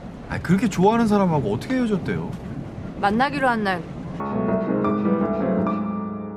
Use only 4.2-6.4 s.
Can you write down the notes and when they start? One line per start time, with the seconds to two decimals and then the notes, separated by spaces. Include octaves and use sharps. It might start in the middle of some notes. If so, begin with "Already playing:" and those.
Already playing: C#2 C#6
4.31 B2 F#3 A3
4.48 C2
4.67 C3 D#3 G#3 C4
4.84 G#2 D6
5.03 E3 G3 B3
5.21 D2
5.39 C#3 F#3 A3 C4
5.57 G#2
5.67 D6